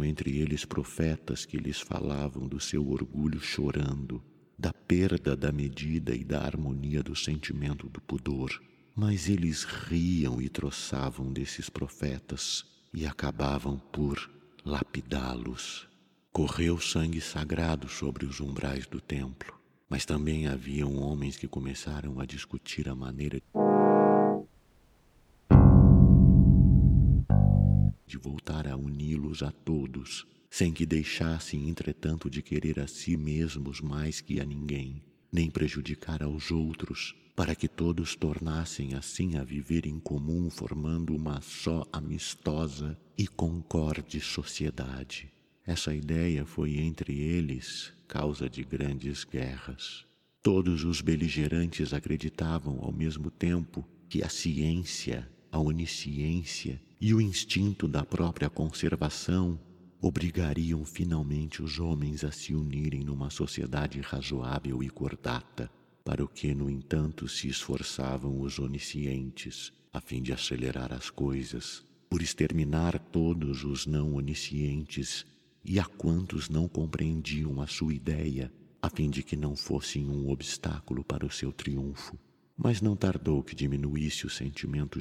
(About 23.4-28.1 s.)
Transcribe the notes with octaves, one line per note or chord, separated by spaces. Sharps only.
B2 D#3 G#3 A#3 B3 F#4
F#1 C2 F#2
G1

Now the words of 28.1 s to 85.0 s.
de voltar a uni-los a todos, sem que deixassem, entretanto, de querer a si mesmos mais que a ninguém, nem prejudicar aos outros, para que todos tornassem assim a viver em comum, formando uma só amistosa e concorde sociedade. Essa ideia foi entre eles causa de grandes guerras. Todos os beligerantes acreditavam ao mesmo tempo que a ciência, a onisciência e o instinto da própria conservação obrigariam finalmente os homens a se unirem numa sociedade razoável e cordata, para o que, no entanto, se esforçavam os oniscientes, a fim de acelerar as coisas, por exterminar todos os não oniscientes e a quantos não compreendiam a sua ideia, a fim de que não fossem um obstáculo para o seu triunfo. Mas não tardou que diminuísse o sentimento